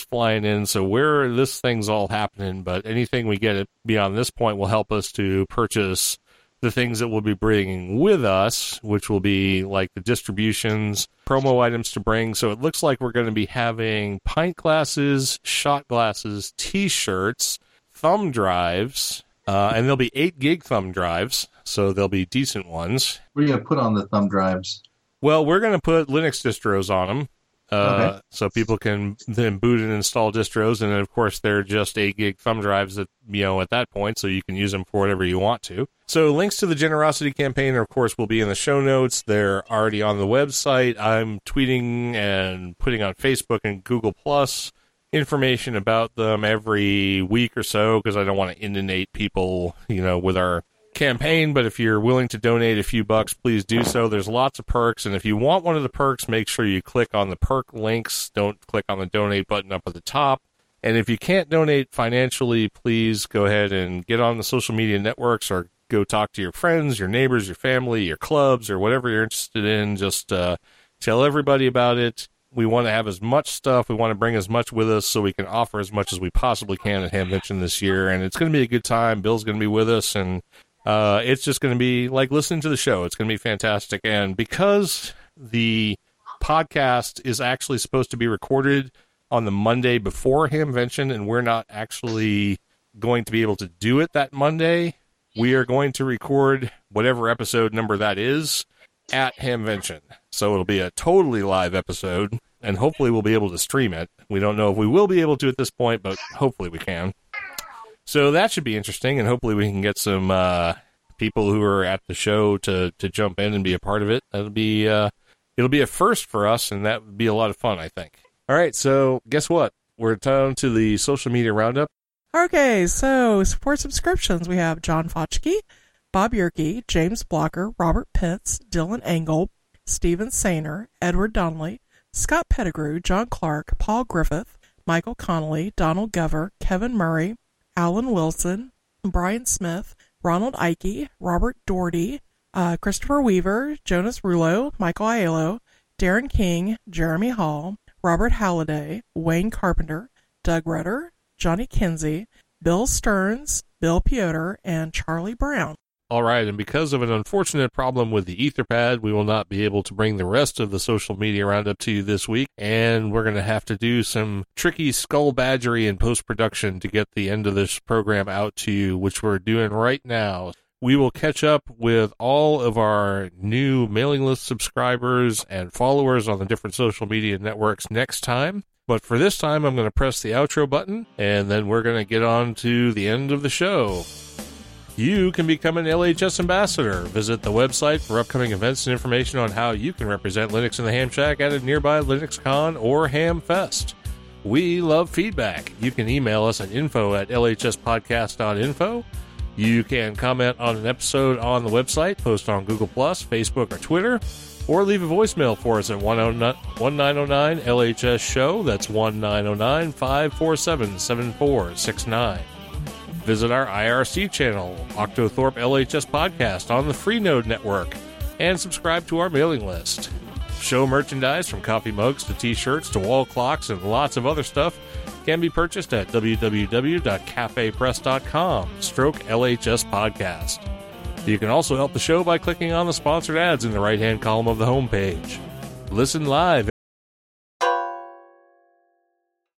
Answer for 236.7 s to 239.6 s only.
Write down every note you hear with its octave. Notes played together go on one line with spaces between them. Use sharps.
F4 G4 B4 C#5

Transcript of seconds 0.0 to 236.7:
flying in, so where this thing's all happening. But anything we get beyond this point will help us to purchase the things that we'll be bringing with us, which will be like the distributions, promo items to bring. So it looks like we're going to be having pint glasses, shot glasses, t-shirts, thumb drives, Uh, and there'll be eight gig thumb drives, so they'll be decent ones. What are you gonna put on the thumb drives? Well, we're going to put Linux distros on them. Uh, Okay. so people can then boot and install distros, and then of course they're just eight gig thumb drives that you know at that point, so you can use them for whatever you want to. So links to the generosity campaign, of course, will be in the show notes. They're already on the website. I'm tweeting and putting on Facebook and Google Plus information about them every week or so because I don't want to inundate people, you know, with our campaign, but if you're willing to donate a few bucks, please do so. There's lots of perks, and if you want one of the perks, make sure you click on the perk links. Don't click on the donate button up at the top. And if you can't donate financially, please go ahead and get on the social media networks or go talk to your friends, your neighbors, your family, your clubs, or whatever you're interested in. Just uh, tell everybody about it. We want to have as much stuff. We want to bring as much with us so we can offer as much as we possibly can at Hamvention this year. And it's going to be a good time. Bill's going to be with us, and uh, it's just going to be like listening to the show. It's going to be fantastic. And because the podcast is actually supposed to be recorded on the Monday before Hamvention, and we're not actually going to be able to do it that Monday, we are going to record whatever episode number that is at Hamvention. So it'll be a totally live episode, and hopefully we'll be able to stream it. We don't know if we will be able to at this point, but hopefully we can. So that should be interesting, and hopefully we can get some uh, people who are at the show to to jump in and be a part of it. That'll be uh, it'll be a first for us, and that would be a lot of fun, I think. All right, so guess what? We're down to the social media roundup. Okay, so for subscriptions, we have John Fotchke, Bob Yerke, James Blocker, Robert Pitts, Dylan Engel, Stephen Sainer, Edward Donnelly, Scott Pettigrew, John Clark, Paul Griffith, Michael Connolly, Donald Gover, Kevin Murray, Alan Wilson, Brian Smith, Ronald Ike, Robert Doherty, uh, Christopher Weaver, Jonas Rulo, Michael Aiello, Darren King, Jeremy Hall, Robert Halliday, Wayne Carpenter, Doug Rudder, Johnny Kinsey, Bill Stearns, Bill Piotr, and Charlie Brown. All right, and because of an unfortunate problem with the Etherpad, we will not be able to bring the rest of the social media roundup to you this week, and we're going to have to do some tricky skull badgery in post production to get the end of this program out to you, which we're doing right now. We will catch up with all of our new mailing list subscribers and followers on the different social media networks next time. But for this time, I'm going to press the outro button, and then we're going to get on to the end of the show. You can become an LHS ambassador. Visit the website for upcoming events and information on how you can represent Linux in the Ham Shack at a nearby LinuxCon or Ham Fest. We love feedback. You can email us at info at lhspodcast.info. You can comment on an episode on the website, post on Google Facebook, or Twitter, or leave a voicemail for us at 1909 LHS Show. That's 1909 547 7469 visit our IRC channel, Octothorpe LHS Podcast, on the Freenode Network, and subscribe to our mailing list. Show merchandise from coffee mugs to t shirts to wall clocks and lots of other stuff can be purchased at www.cafepress.com, stroke LHS Podcast. You can also help the show by clicking on the sponsored ads in the right hand column of the homepage. Listen live